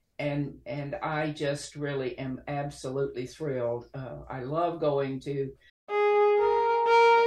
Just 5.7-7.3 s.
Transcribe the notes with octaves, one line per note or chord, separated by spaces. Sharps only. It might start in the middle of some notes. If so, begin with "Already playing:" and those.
G#4
A#4
A#4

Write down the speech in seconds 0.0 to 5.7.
and and I just really am absolutely thrilled. Uh, I love going to